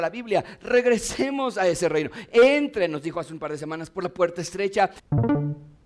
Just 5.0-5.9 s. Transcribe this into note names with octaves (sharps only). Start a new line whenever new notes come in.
D3
A#2
A#3
D4
D3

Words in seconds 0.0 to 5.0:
la Biblia. Regresemos a ese reino. Entren, nos dijo hace un par de semanas, por la puerta estrecha,